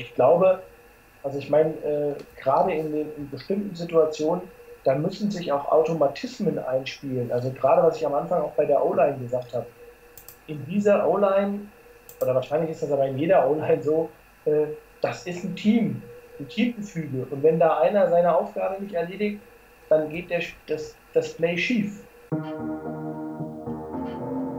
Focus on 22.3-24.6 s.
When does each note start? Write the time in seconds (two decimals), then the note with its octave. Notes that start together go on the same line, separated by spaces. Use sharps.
22.32 D#3
22.59 D#2
22.85 A#3
23.12 D#4
23.39 D#3
23.66 D#2
23.93 F2
24.20 F1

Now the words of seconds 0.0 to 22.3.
Ich glaube, also ich meine, äh, gerade in, den, in bestimmten Situationen, da müssen sich auch Automatismen einspielen. Also gerade was ich am Anfang auch bei der O-Line gesagt habe. In dieser O-Line, oder wahrscheinlich ist das aber in jeder O-Line so, äh, das ist ein Team, ein Teamgefüge. Und wenn da einer seine Aufgabe nicht erledigt, dann geht der, das, das Play schief.